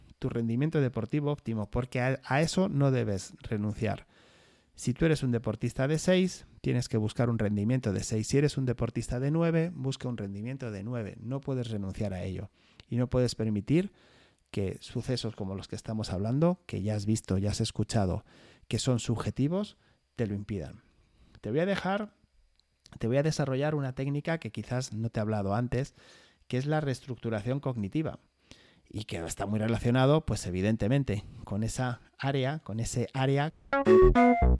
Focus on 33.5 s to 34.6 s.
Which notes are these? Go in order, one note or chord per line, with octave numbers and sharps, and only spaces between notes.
C#4
A2 F#4
E1
B3 F5
B1